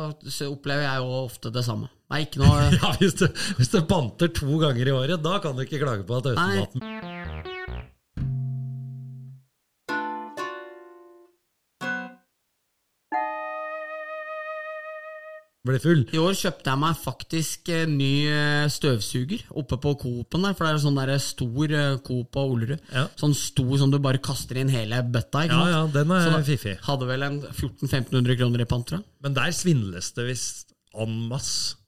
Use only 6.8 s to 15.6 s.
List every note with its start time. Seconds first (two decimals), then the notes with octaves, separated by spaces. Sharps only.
6.81 A3
7.02 F3
7.25 D#2
7.45 F#4
7.68 B1
8.17 C3 A#3
9.89 A3 D4 F4 B4
10.37 F4 F#4 D5
11.81 F#3 B3 C5
13.12 D#4 D#5 F#5